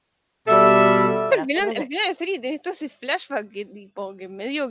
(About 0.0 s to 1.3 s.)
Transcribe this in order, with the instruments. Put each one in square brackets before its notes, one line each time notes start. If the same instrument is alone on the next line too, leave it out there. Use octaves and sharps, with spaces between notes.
[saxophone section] B2 G3 A4 E5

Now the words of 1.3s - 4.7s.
al final, al final de la serie tenés todo ese flashback que tipo que medio